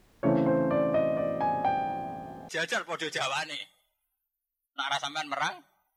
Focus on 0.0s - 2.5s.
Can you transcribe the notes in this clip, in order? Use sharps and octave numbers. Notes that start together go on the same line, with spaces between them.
C#3 E3 A3 C4 C#5
C5
D5
D#5
D5
G#5
G5